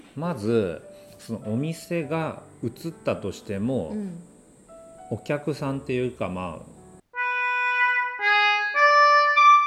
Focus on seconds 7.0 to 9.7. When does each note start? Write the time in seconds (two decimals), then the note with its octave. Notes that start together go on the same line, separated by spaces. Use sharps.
7.16 B4
8.21 G#4
8.76 D5
9.36 D6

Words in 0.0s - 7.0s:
まずそのお店が移ったとしても、うん。お客さんっていうかま